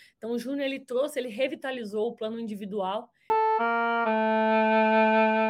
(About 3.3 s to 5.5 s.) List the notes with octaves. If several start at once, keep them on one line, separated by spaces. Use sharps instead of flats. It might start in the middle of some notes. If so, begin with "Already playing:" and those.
Already playing: A4
A#3
A3